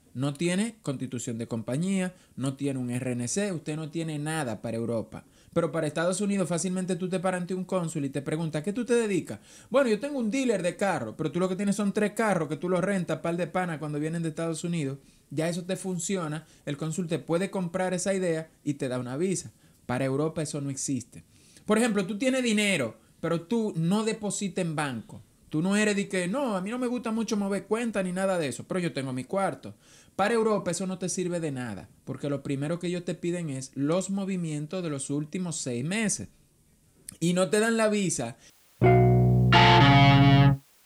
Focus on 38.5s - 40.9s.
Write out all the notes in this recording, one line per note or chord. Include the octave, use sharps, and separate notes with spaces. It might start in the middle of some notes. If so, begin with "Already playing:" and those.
B1 F#4 F5
F4 A4 G#5
C#3